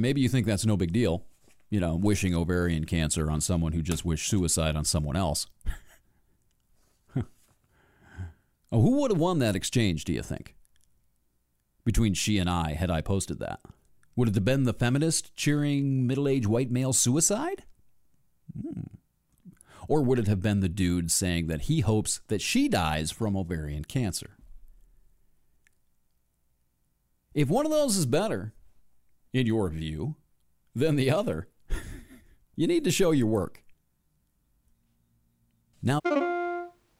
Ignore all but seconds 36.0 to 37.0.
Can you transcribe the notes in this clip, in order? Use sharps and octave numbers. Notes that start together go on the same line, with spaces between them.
F4
D4
C#4
F4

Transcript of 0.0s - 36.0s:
Maybe you think that's no big deal, you know, wishing ovarian cancer on someone who just wished suicide on someone else. oh, who would have won that exchange, do you think? Between she and I, had I posted that? Would it have been the feminist cheering middle aged white male suicide? Hmm. Or would it have been the dude saying that he hopes that she dies from ovarian cancer? If one of those is better, in your view, than the other, you need to show your work. Now,